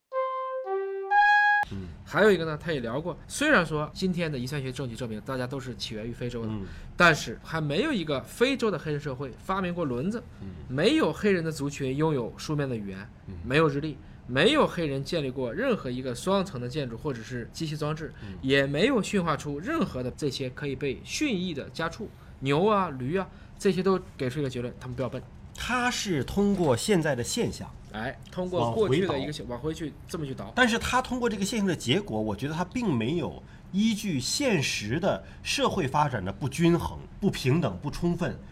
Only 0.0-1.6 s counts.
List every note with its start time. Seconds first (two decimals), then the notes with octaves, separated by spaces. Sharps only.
0.14 C5
0.66 G4
1.11 G#5